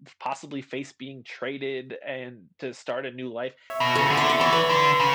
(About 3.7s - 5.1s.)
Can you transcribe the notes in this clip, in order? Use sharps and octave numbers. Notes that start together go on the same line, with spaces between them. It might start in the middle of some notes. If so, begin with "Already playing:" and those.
Already playing: C#5 E5
B2
C#3 A4 C#5
D3
E5
D5
E3 C#5
B4 D5
D3
C#3